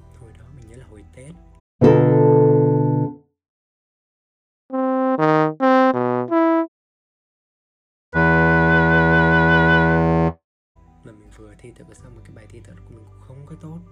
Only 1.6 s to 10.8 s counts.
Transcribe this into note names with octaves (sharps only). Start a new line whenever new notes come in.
B2 D3 F4 F#4 A4 A#4
C4
D#3
C4
B2
E4
E2 B4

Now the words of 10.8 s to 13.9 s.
mà mình vừa thi tự xong một cái bài thi tự của mình cũng không có tốt.